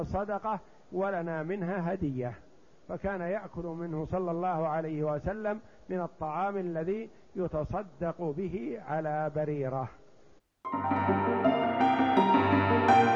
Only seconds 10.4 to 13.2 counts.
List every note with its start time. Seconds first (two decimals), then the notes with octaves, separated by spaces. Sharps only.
10.65 C6
10.72 G2 A#5
10.84 G5
10.91 G2
10.96 A#5
11.08 G3 A#5
11.27 A#3
11.44 C3 F5
11.63 C2
11.80 C2 G5
11.98 C2
12.17 G3 A#5
12.34 G2
12.52 G2
12.70 A#3
12.88 A#2 G5